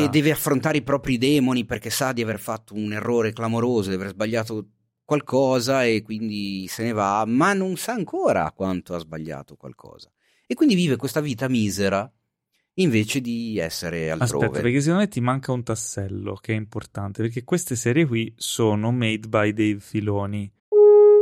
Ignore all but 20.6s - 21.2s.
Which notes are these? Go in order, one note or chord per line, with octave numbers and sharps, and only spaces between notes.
G#4